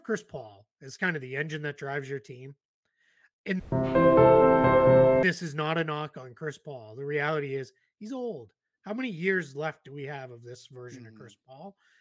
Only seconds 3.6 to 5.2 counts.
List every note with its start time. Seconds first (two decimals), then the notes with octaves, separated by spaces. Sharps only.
3.72 C3
3.95 E3 C5
4.17 C3 A4
4.41 C4
4.64 C3 C5
4.87 C3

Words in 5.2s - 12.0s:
this is not a knock on Chris Paul, the reality is he's old How many years left do we have of this version mm-hmm. of Chris Paul?